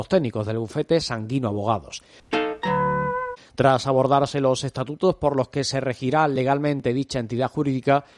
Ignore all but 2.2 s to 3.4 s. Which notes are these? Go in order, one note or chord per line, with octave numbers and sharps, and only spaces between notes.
D#4 A4 F5
D2 F#3 B4 A#5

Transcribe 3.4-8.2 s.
Tras abordarse los estatutos por los que se regirá legalmente dicha entidad jurídica,